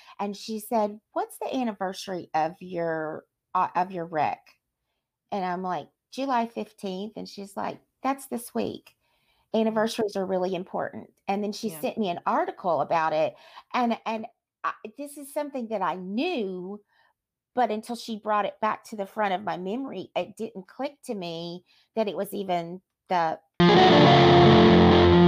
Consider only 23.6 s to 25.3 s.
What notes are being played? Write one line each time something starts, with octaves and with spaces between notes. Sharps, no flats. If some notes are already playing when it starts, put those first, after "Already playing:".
Already playing: F3
G#4
A3 F#4
D4
C#3
F4
F2
A3
F2
F3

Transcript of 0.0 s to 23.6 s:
And she said, "What's the anniversary of your uh, of your wreck?" And I'm like, "July 15th." And she's like, "That's this week." Anniversaries are really important. And then she yeah. sent me an article about it, and and I, this is something that I knew, but until she brought it back to the front of my memory, it didn't click to me that it was even the,